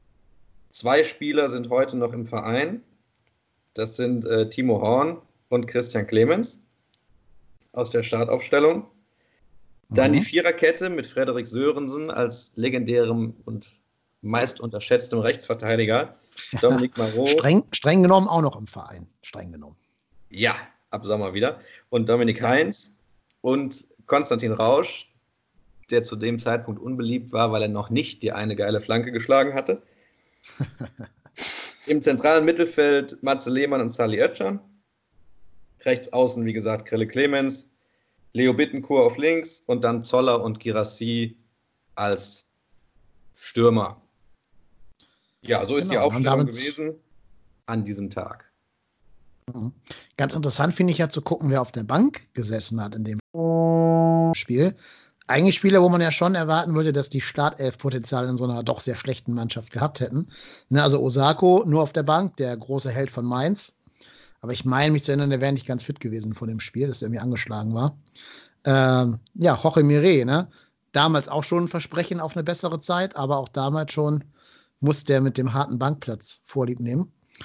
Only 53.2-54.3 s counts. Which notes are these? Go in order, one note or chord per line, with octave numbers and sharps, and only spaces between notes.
E3